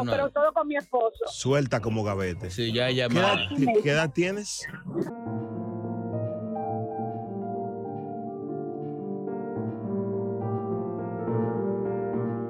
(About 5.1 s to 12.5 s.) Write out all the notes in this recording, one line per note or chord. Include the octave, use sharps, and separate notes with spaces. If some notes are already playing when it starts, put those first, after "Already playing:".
Already playing: A#3
A2
F3
A#3
A2 D#5
A3
G5
F5
A2 G5
G5
A#2 F5
G3
F5
A#3
D3 G5
F5
A3
G4
D3
F4
D3
G3
A#3
A2
G3
A#3
A2 G4
F3
A#3
A4
A#2 A#4
G3
A#3
A#2